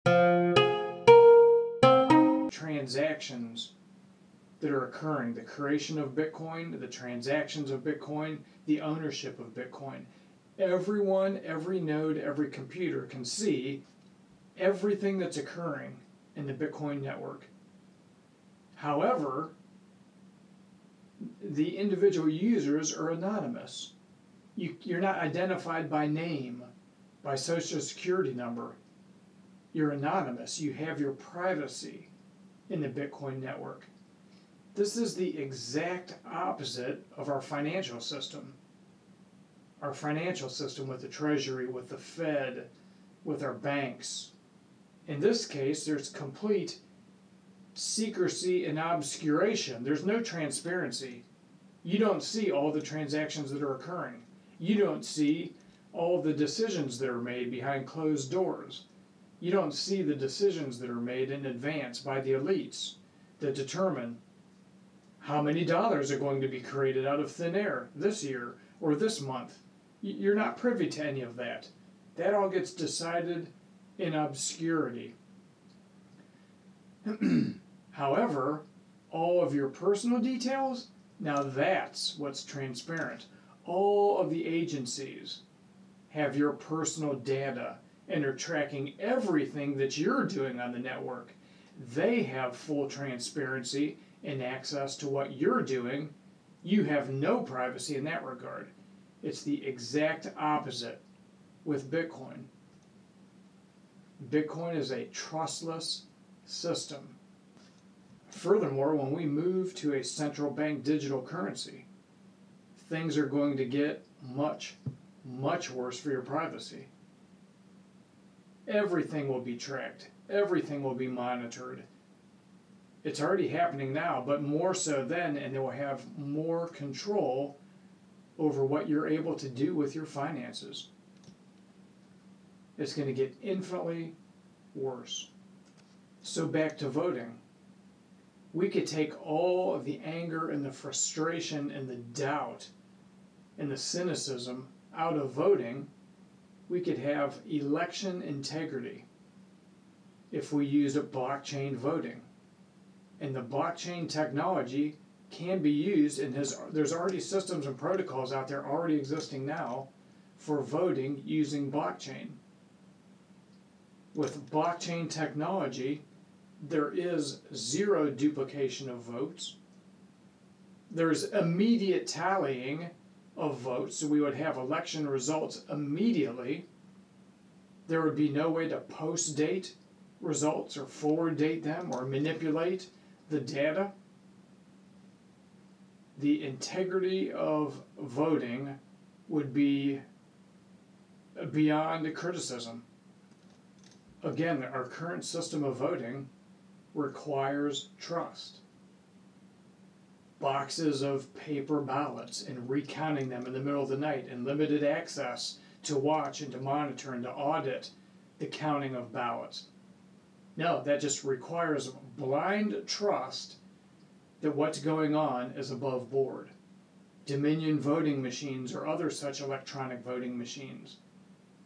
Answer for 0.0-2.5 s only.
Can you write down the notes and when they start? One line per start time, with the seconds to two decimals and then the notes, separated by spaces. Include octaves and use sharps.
0.06 F3
0.56 G#4
1.08 A#4
1.83 C4
2.10 D#4